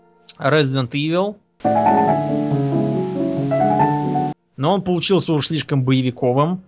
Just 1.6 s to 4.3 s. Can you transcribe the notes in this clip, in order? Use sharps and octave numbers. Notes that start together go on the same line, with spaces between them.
A2 D5 F#5
E5 G#5
G#3 C#4 E4 F#5 A5
F#5 A5
D3 E5 G#5
A3 D4
C#3
G#3 B3 E4
F#3
C#4 E4
C#3
E5
G#3 D4 F#5
G#5
D3 F#5 A5
F#3 B3
F#5